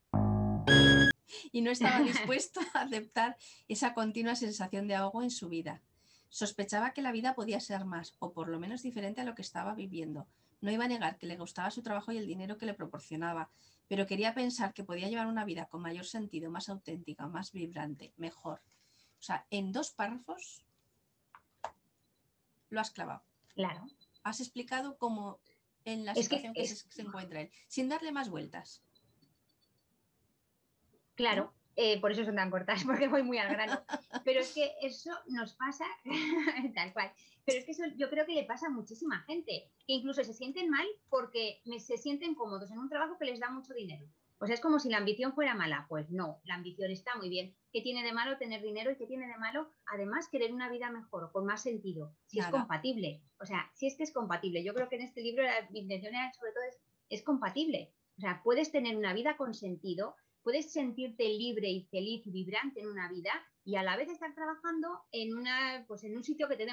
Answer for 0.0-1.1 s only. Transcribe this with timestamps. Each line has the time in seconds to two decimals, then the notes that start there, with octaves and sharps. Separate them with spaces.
0.14 G#1
0.67 C#2 A#2 C#3 G#6